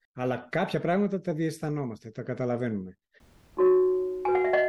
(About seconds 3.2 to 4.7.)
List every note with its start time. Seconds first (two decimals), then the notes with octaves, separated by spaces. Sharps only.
3.57 D#4 F#4 C#5
4.25 F#4 B4 G#5
4.35 F#5
4.44 E5
4.53 D#5 F#5